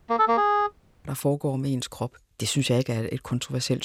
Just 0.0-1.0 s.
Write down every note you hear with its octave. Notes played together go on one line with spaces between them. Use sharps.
A#3
A4
A#3
G#4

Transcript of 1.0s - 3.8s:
der foregår med ens krop. Det synes jeg ikke er et kontroversielt